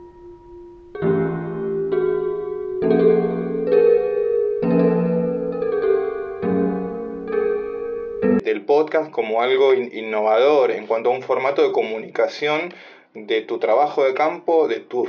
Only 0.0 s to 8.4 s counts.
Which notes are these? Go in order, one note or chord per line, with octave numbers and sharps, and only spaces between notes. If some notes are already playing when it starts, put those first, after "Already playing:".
Already playing: F4
G#4
E3 A3 C#4 F4 G4
F#4 G#4
F3 A#3 C#4 A4
G#4
G4 A4
B4
G#4 A#4
F3 A#3 C#4 B4
A#4
A4 B4
A#4
A4
G#4
G4 A4
F#3 A3 C#4 G#4 A#4
A4
G#4 A#4
G3 B3 A4 B4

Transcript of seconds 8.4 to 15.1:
del podcast como algo in, innovador en cuanto a un formato de comunicación de tu trabajo de campo, de tus